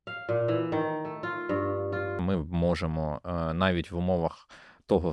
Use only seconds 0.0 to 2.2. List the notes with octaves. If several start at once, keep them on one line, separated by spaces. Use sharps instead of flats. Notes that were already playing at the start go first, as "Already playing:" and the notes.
F5
A#2
E3
D#3
A3
F4
G2
F4